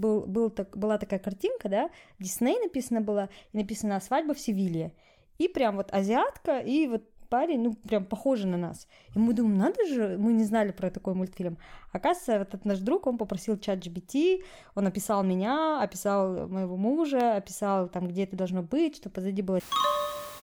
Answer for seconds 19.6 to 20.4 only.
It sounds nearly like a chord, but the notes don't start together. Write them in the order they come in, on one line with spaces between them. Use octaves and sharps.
C#6 D#6 C6 D5